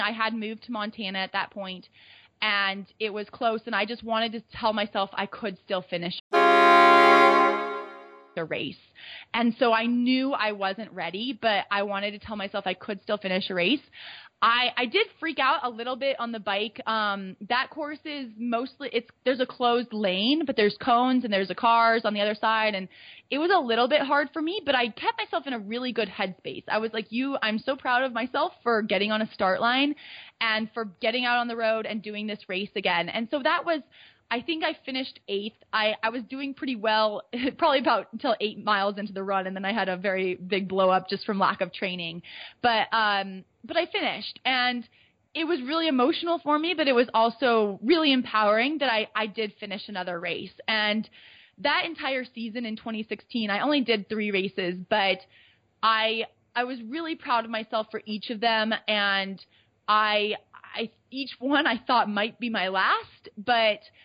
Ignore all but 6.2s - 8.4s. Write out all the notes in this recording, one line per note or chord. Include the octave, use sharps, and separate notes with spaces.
G#3 C#4 F4 G4 G#4